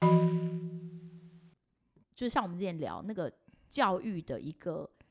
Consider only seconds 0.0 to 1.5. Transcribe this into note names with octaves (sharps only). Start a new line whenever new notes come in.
E3 F3 F#4 D#5 B5